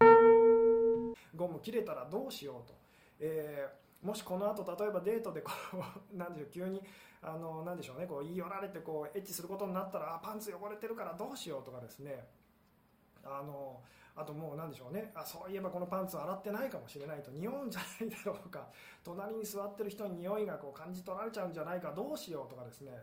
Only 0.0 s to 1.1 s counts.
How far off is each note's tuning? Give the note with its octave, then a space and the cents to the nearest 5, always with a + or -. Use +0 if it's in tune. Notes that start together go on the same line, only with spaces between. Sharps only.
B3 -30 A#4 -40